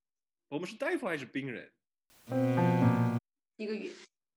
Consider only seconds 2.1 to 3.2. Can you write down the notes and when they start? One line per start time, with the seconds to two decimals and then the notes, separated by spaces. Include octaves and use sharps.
2.32 B2 C4
2.57 F3
2.82 A#2